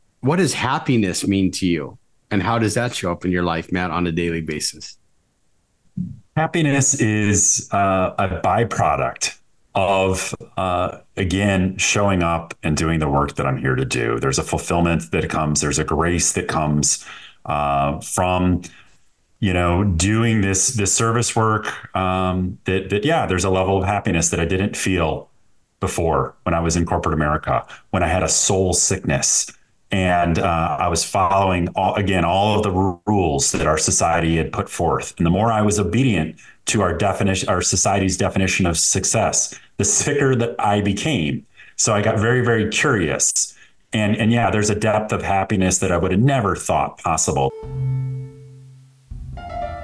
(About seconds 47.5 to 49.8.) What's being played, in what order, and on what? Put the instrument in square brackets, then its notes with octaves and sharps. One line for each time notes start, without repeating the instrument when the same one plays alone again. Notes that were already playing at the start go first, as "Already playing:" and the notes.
Already playing: [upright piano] A4
[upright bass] C3
B2
F2
[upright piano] F5
[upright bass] E2 [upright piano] E5
[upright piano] D5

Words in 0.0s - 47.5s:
what does happiness mean to you and how does that show up in your life matt on a daily basis happiness is uh, a byproduct of uh, again showing up and doing the work that I'm here to do. There's a fulfillment that comes. There's a grace that comes uh, from you know doing this this service work. Um, that that yeah, there's a level of happiness that I didn't feel before when I was in corporate America when I had a soul sickness and uh, I was following all, again all of the rules that our society had put forth. And the more I was obedient to our definition, our society's definition of success, the sicker that I became. So I got very, very curious. And and yeah, there's a depth of happiness that I would have never thought possible